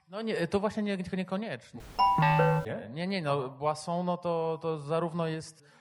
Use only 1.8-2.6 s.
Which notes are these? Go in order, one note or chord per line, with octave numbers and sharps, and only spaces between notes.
G5 B5
D#3 A5
B4 C#5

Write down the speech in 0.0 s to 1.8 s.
No nie, to właśnie nie, niekoniecznie.